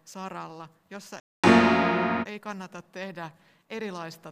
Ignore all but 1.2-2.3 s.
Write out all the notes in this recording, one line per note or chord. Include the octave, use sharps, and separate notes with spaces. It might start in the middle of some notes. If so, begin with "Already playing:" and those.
A#1 F#2 F3 A3 A#3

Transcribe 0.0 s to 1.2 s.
saralla, jossa